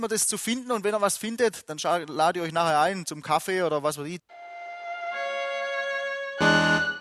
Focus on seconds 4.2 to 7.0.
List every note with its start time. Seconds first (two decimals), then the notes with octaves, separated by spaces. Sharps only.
4.36 F5
5.14 C#5
6.41 E2 G#3 D4 F#6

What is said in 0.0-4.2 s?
mir das zu finden und wenn er was findet, dann lade ich euch nachher ein zum Kaffee oder was weiß ich,